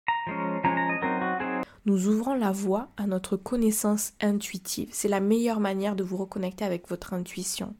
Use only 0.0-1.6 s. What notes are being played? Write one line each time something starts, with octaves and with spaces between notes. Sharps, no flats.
A#5
F3 G#3 C#4
F3 G#3 C#4 A#5
A#5
D#5
F#3 C4 D#4 A#4
F#4
F#3 C4 D#4 G#4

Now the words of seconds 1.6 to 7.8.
nous ouvrons la voie à notre connaissance intuitive. C'est la meilleure manière de vous reconnecter avec votre intuition.